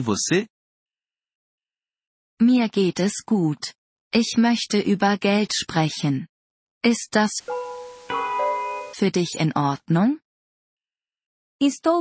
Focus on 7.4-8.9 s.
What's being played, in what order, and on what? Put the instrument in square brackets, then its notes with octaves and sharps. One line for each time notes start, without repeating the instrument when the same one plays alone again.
[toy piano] B4 G#5 B5
[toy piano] C#4 A#4 C#6 [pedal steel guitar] G#4 B4
[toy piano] C5 D5 F#5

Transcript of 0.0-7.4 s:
você? Mir geht es gut. Ich möchte über Geld sprechen. Ist das